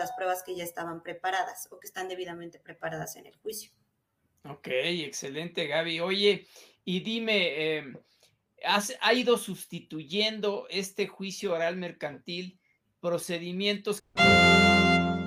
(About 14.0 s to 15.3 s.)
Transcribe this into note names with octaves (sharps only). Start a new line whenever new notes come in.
F2 F3 G3 F5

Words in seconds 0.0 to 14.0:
las pruebas que ya estaban preparadas o que están debidamente preparadas en el juicio. Ok, excelente, Gaby. Oye, y dime, eh, ha ido sustituyendo este juicio oral mercantil procedimientos